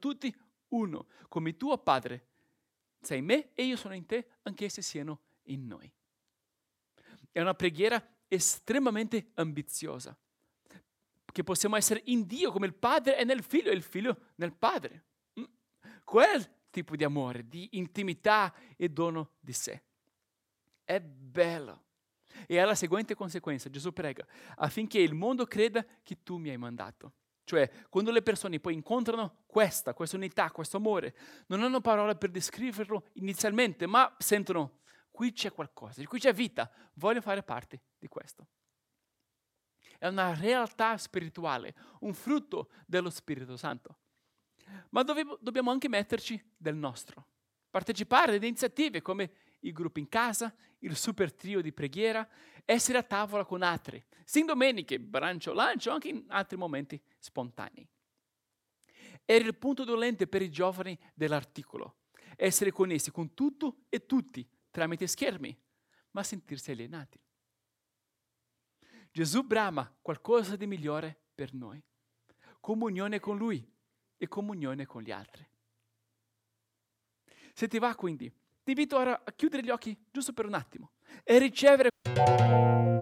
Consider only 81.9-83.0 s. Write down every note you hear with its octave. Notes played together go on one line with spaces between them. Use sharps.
B2
C3 B4 D5 F#5 A5
B2
A#2
B4 D#5 F#5 A5
C5 F5